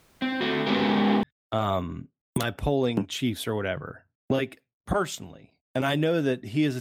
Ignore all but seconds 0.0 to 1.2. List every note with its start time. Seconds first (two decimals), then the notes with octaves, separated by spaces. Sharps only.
0.22 C4
0.41 A3 F#4
0.67 G#3 B3 C#4 G4 A#4